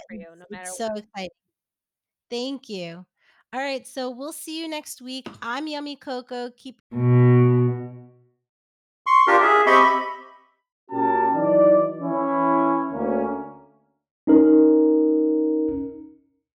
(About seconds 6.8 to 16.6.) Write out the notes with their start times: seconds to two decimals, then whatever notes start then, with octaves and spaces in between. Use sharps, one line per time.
6.96 B2
9.06 C6 C#6
9.27 D4 F4 G4 A#4
9.42 G#4 E5
9.67 C4 G4 D#5 E5 B5 C#6
9.80 B5
10.91 A#2 C#4 F#4 G4 A#4 A5
11.34 E3 F#3 D#4 D5
12.01 E3 C#4 E4
12.91 D2 A#3 C#4
14.27 C#4 D#4 A#4